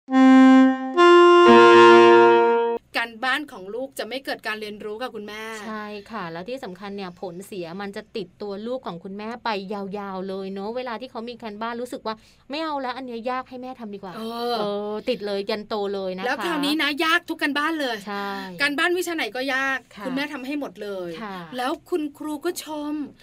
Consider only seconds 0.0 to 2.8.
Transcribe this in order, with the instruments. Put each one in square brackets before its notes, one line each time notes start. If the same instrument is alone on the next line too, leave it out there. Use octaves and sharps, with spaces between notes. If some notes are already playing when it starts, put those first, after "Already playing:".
[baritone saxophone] C4
F4
[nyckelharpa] A#3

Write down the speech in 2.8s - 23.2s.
การบ้านของลูกจะไม่เกิดการเรียนรู้กับคุณแม่ ใช่ค่ะ แล้วที่สำคัญเนี่ยผลเสียมันจะติดตัวลูกของคุณแม่ไปยาวๆเลยเนาะเวลาที่เขามีการบ้านรู้สึกว่าไม่เอาแล้วอันเนี้ยยากให้แม่ทำดีกว่า เอเอออ ติดเลยยันโตเลยนะคะแล้วคราวนี้นะยากทุกกันบ้านเลยใช่การบ้านวิชาไหนก็ยากค่ะณแม่ทำให้หมดเลยค่ะแล้วคุณครูก็ชม